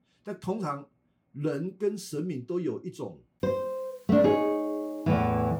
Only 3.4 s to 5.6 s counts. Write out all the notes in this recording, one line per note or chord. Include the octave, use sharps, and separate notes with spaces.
C5
A3 D4
D#4 G#4 C#5
E2 A2 E3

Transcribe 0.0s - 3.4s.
但通常人跟神明都有一种